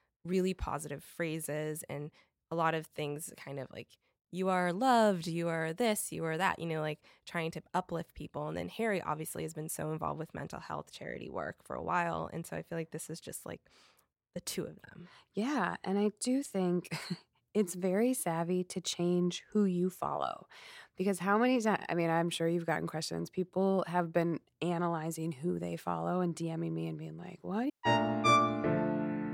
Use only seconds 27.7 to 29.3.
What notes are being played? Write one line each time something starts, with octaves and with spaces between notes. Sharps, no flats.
A#2 A3 D4 A#5
A#2 A3 D4 D6
D3 F3 A3